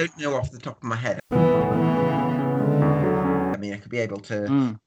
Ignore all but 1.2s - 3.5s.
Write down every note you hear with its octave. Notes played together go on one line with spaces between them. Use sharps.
E3 B3
A2
E3 B3
C#3
B3
C#3
D3 G#3
E2
F#3
C#4